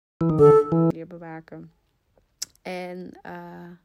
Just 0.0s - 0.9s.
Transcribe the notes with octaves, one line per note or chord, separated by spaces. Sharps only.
E3
D#3
D3 A4
E3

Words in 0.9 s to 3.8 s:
leer bewaken. En